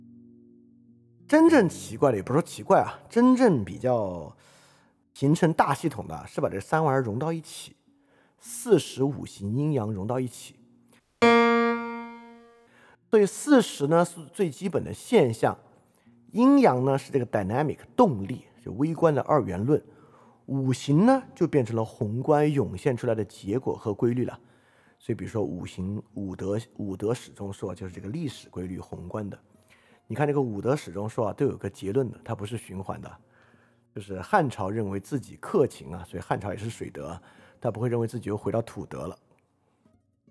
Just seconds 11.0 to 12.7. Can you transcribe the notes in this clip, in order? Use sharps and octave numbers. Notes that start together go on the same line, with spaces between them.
A#3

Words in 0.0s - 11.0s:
真正奇怪的也不是说奇怪啊，真正比较形成大系统的是把这三玩意儿融到一起，四时五行阴阳融到一起。